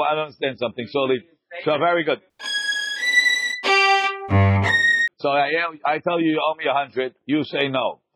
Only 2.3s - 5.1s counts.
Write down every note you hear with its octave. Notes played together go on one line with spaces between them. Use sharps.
G#6
B6
G4
G2
A#6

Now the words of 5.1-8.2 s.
So I, I tell you, you owe me a hundred. You say no.